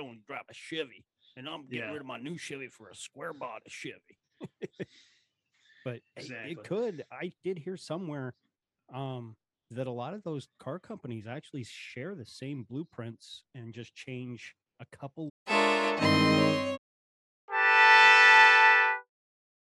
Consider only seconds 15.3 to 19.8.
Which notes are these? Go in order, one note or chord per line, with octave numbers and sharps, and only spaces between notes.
G#3 D4 F4 A4 A#4 C#5 E5
G2 D#3 E3 G#3 C4 D#5 C6
C#5
G4 A4 B4 A5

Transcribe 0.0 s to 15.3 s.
only drive a Chevy. And I'm getting Yeah. rid of my new Chevy for a square body Chevy. but it- Exactly. it could. I did hear somewhere um, that a lot of those car companies actually share the same blueprints and just change a couple